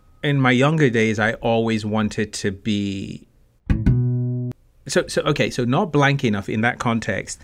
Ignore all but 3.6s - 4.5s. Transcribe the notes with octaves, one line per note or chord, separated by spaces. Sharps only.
A2
B2